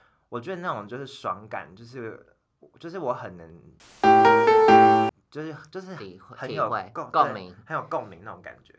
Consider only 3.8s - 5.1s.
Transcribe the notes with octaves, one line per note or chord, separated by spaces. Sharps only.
A2 G4
A#4
A4
A2 G4